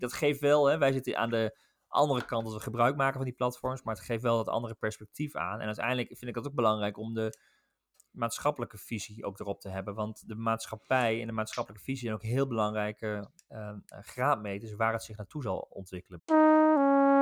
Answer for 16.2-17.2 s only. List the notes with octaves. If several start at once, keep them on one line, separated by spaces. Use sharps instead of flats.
D#4
C#4